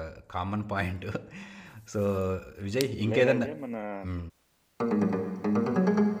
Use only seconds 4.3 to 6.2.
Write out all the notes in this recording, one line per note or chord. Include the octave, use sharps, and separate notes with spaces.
A#2
G#2
F#2
F#2
G#2
A#2
B2
F#3
G#3
G#3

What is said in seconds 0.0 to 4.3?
common point so Vijay ఇంకేదన్నా? మన